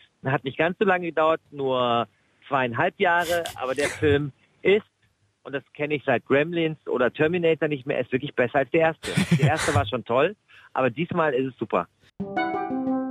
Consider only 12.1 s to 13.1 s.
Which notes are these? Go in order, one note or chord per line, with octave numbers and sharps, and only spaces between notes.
G3
E4 F#5
G4
C4
C4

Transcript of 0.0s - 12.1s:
hat nicht ganz so lange gedauert, nur zweieinhalb Jahre, aber der Film ist, und das kenne ich seit Gremlins oder Terminator nicht mehr, ist wirklich besser als der erste. Der erste war schon toll, aber diesmal ist es super.